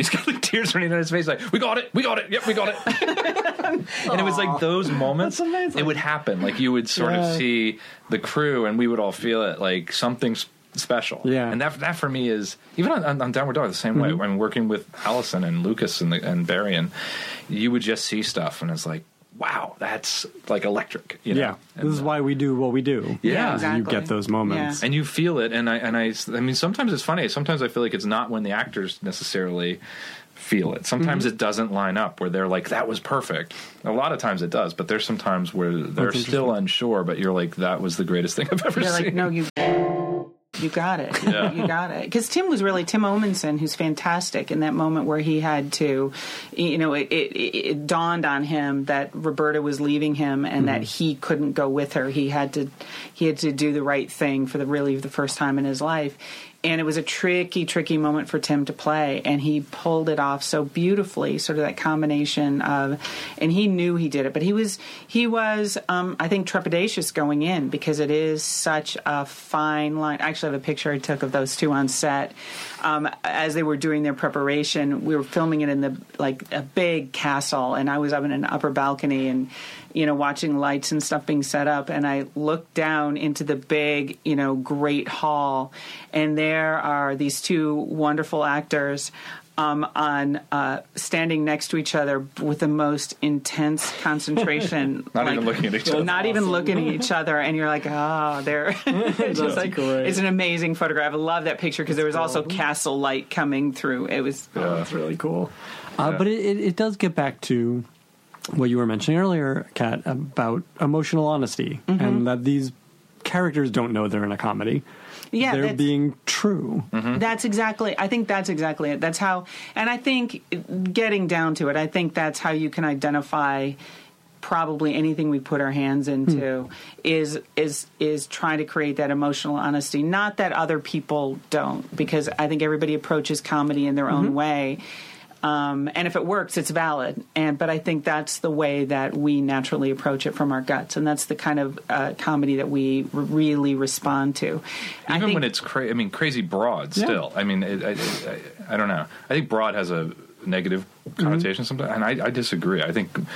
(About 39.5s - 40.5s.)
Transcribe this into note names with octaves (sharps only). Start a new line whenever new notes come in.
D3 E3 F3 F4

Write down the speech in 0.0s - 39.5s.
He's got like tears running down his face, like we got it, we got it, yep, we got it. and it was like those moments. It would happen. Like you would sort Yeah. of see the crew, and we would all feel it, like something's special. Yeah. and that that for me is even on, on, on Downward Dog the same way. Mm-hmm. I'm working with Allison and Lucas and the, and Barry, and you would just see stuff, and it's like, wow, that's like electric. You know? Yeah, And, this is uh, why we do what we do. Yeah, Is You get those moments. and you feel it and I and I I mean sometimes it's funny sometimes I feel like it's not when the actors necessarily feel it sometimes Mm-hmm. it doesn't line up where they're like that was perfect a lot of times it does but there's some times where they're That's still unsure but you're like that was the greatest thing I've ever You're seen like, no, you